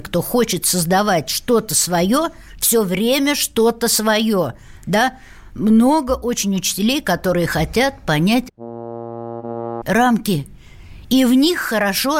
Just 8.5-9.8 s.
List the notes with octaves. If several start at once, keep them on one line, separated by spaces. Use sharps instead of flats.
A#2
A#2